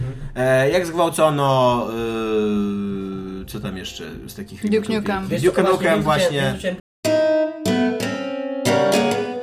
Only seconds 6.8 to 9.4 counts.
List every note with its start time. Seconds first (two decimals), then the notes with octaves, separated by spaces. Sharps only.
7.05 D#4 E4
7.65 A3 B3
8.00 C4 C#4
8.65 C#3 G3 C#4 A#4 F#5
8.92 A#3 G#4 C#5 F#5
9.11 B3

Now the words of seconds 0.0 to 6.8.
E, jak zgwałcono, e, co tam jeszcze z takich Duke? Nukem. Duke właśnie.